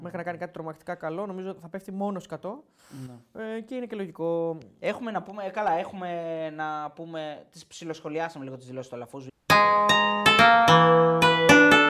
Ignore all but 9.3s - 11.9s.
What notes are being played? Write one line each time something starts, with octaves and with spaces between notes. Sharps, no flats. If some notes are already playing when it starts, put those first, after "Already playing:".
G#3
A#5
A4
A#3
E3
B4
D4
A4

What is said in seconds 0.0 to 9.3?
Μέχρι να κάνει κάτι τρομακτικά καλό, νομίζω ότι θα πέφτει μόνο κατώ. Ναι. Ε, και είναι και λογικό. Έχουμε να πούμε, ε, καλά, έχουμε να πούμε, τις ψιλοσχολιάσαμε λίγο τις δηλώσεις του Αλαφούζου,